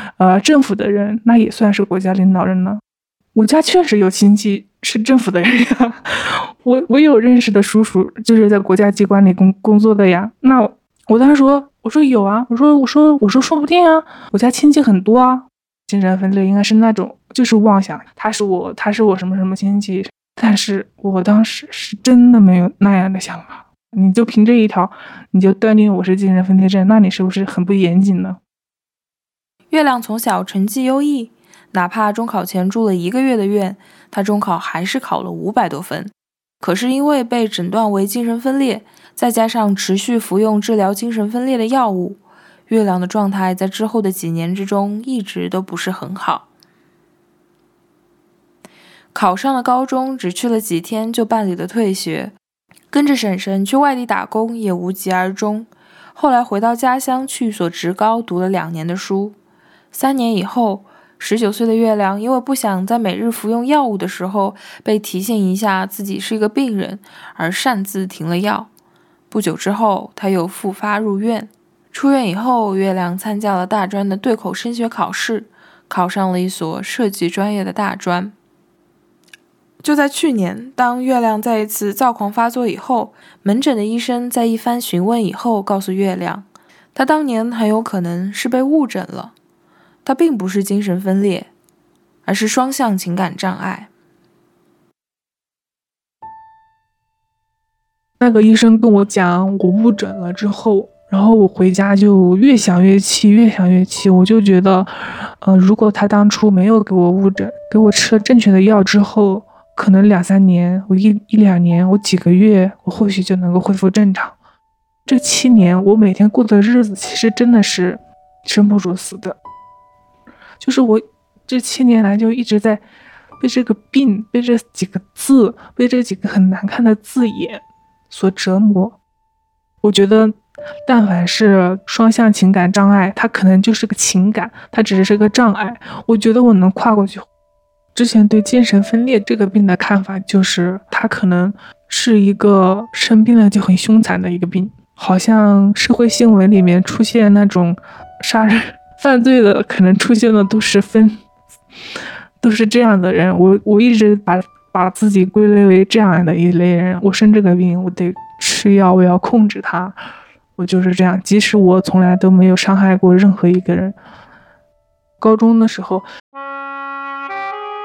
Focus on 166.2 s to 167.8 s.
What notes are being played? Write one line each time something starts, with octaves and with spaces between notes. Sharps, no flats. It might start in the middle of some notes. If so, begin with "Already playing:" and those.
C#4
G4
G#4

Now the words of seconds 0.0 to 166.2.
呃政府的人，那也算是国家领导人呢？我家确实有亲戚是政府的人呀，我我有认识的叔叔就是在国家机关里工工作的呀。那我当时说。我说有啊，我说我说我说说不定啊，我家亲戚很多啊。精神分裂应该是那种就是妄想，他是我他是我什么什么亲戚，但是我当时是真的没有那样的想法。你就凭这一条，你就断定我是精神分裂症，那你是不是很不严谨呢？月亮从小成绩优异，哪怕中考前住了一个月的院，他中考还是考了五百多分。可是因为被诊断为精神分裂，再加上持续服用治疗精神分裂的药物，月亮的状态在之后的几年之中一直都不是很好。考上了高中，只去了几天就办理了退学，跟着婶婶去外地打工也无疾而终。后来回到家乡去一所职高读了两年的书，三年以后。十九岁的月亮，因为不想在每日服用药物的时候被提醒一下自己是一个病人，而擅自停了药。不久之后，他又复发入院。出院以后，月亮参加了大专的对口升学考试，考上了一所设计专业的大专。就在去年，当月亮再一次躁狂发作以后，门诊的医生在一番询问以后，告诉月亮，他当年很有可能是被误诊了。他并不是精神分裂，而是双向情感障碍。那个医生跟我讲我误诊了之后，然后我回家就越想越气，越想越气。我就觉得，呃，如果他当初没有给我误诊，给我吃了正确的药之后，可能两三年，我一一两年，我几个月，我或许就能够恢复正常。这七年我每天过的日子，其实真的是生不如死的。就是我这七年来就一直在被这个病、被这几个字、被这几个很难看的字眼所折磨。我觉得，但凡是双向情感障碍，它可能就是个情感，它只是个障碍。我觉得我能跨过去。之前对精神分裂这个病的看法就是，它可能是一个生病了就很凶残的一个病，好像社会新闻里面出现那种杀人。犯罪的可能出现的都是分，都是这样的人。我我一直把把自己归类为这样的一类人。我生这个病，我得吃药，我要控制它。我就是这样，即使我从来都没有伤害过任何一个人。高中的时候